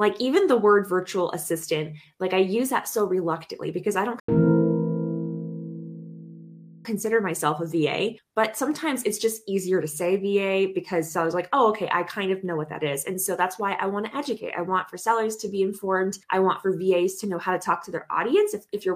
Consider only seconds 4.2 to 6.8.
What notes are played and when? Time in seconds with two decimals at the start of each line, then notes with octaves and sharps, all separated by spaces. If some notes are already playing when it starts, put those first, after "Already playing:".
4.28 D#3 E3 A3 C4 E4 A#4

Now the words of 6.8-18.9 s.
consider myself a VA, but sometimes it's just easier to say VA because sellers like, oh, okay, I kind of know what that is. And so that's why I want to educate. I want for sellers to be informed. I want for VAs to know how to talk to their audience if, if you're